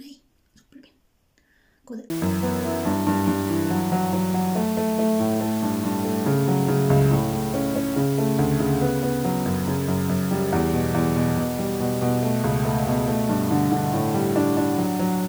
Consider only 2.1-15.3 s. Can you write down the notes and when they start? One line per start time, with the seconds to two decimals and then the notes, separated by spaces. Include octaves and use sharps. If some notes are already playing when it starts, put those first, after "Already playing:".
Already playing: E3
2.22 F#2
2.43 B3
2.64 E4
2.85 G2
3.07 G2
3.28 G2
3.49 E3
3.70 F#3
3.92 F#3
4.13 F#3
4.34 F#3
4.55 A3
4.77 A3
4.99 A3
5.20 A2
5.41 A3
5.63 G2
5.83 G2
6.05 A3
6.26 C#3
6.48 F#3
6.68 C#3
6.90 C#2
7.11 A2
7.33 A2
7.54 C#4
7.75 C#4
7.96 C#3
8.18 A3
8.39 D2
8.60 C#3
8.81 B3
9.03 B3
9.24 F#3
9.46 F#2
9.67 C#3
9.88 F#2
10.09 F#2
10.31 G3
10.52 E2
10.73 B2
10.94 E2
11.16 B2
11.37 B2
11.58 G3
11.80 B2
12.01 B2
12.23 A3
12.44 C#2
12.65 A3
12.86 B2
13.08 A3
13.29 G2
13.51 D3
13.72 D3
13.93 A2
14.14 G3
14.36 D4
14.57 D4
14.78 F#3
14.99 F#3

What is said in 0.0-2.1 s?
ahí, súper bien. Como de,